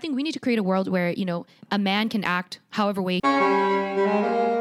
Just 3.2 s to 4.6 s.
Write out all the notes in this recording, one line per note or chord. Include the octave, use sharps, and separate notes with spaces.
C#4
G3
G3
G#3
A#3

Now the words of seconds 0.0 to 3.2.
think we need to create a world where you know a man can act however way